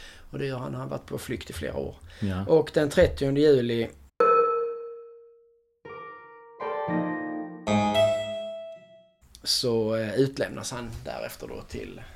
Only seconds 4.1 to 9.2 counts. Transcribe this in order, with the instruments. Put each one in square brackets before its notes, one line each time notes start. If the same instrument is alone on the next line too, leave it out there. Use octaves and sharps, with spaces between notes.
[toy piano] A#4
[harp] A#4 D6
A4 A#4 D5 G5 B5 C6
F3 A#3 D#4 A#6
[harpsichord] G#2
E5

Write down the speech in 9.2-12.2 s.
så eh, utlämnas han därefter då till